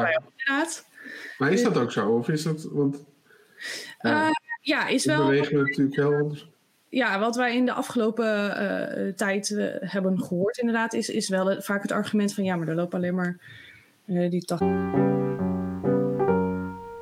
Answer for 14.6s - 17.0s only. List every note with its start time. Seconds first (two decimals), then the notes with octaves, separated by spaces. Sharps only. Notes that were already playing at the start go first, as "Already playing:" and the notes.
Already playing: F#2 G4
14.94 C#3 G3 B3
15.39 F#2
15.84 C#3 G3 B3
16.19 G4
16.28 F#2 A#4